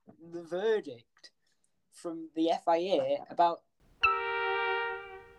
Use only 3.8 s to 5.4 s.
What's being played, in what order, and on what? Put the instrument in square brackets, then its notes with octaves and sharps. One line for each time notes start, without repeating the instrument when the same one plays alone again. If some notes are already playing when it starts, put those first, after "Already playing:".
[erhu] G4 [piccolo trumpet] A#4 [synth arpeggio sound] E6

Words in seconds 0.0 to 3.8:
the verdict from the FIA about